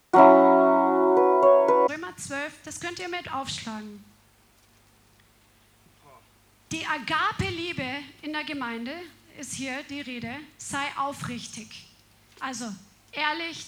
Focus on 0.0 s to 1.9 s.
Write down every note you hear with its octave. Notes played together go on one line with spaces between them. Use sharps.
F#3 C#4 E4 F#4
B4
C#5
B4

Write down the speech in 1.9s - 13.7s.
Römer 12, das könnt ihr mit aufschlagen. Die Agape-Liebe in der Gemeinde ist hier die Rede, sei aufrichtig. Also ehrlich,